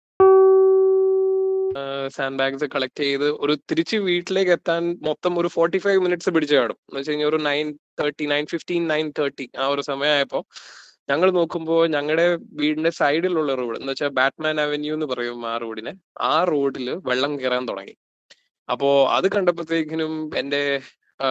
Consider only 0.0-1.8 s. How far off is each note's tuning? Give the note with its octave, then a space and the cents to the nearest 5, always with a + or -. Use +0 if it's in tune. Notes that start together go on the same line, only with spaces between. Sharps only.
G4 -45